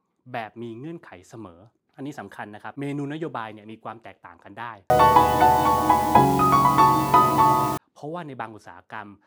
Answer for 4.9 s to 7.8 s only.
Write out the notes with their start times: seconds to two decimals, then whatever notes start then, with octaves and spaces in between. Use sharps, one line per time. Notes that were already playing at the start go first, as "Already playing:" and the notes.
Already playing: E1 D#2 D#3 B4 D#5 F#5
4.99 A5 C#6
5.16 G#5 B5
5.40 F#5 A5
5.65 A5 C#6
5.89 G#5 B5
6.15 C#2 C#3 F#3 G#5 B5
6.39 D#6
6.52 C#6
6.65 B5
6.78 A5 C#6
7.14 B5 D#6
7.38 A5 C#6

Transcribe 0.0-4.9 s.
แบบมีเงื่อนไขเสมออันนี้สำคัญนะครับ เมนูนโยบายเนี่ยมีความแตกต่างกันได้